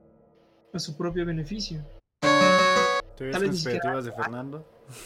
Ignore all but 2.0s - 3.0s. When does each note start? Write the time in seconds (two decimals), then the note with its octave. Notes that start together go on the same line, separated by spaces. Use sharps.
2.23 D3 C#5
2.41 F#3
2.58 F#3
2.76 B3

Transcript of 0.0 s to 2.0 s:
a su propio beneficio.